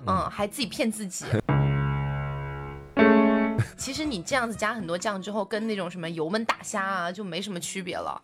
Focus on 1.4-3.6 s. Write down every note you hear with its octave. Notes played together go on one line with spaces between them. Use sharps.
C#2
G#3 A3 C#4